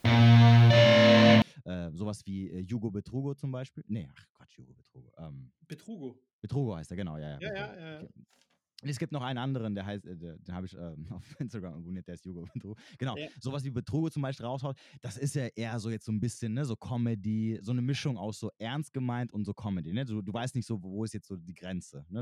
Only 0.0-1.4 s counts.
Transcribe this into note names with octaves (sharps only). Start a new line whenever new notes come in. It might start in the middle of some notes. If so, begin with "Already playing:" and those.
A#2
A2 D5